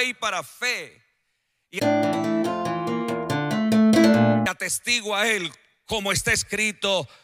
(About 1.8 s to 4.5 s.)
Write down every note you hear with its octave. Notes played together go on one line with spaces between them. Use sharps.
A2 D4
E3
E4
A3
F2 F4
E3
A#3
E2
D3
A3
A3
A3 E4
D4
A#2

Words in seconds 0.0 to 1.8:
y para fe, y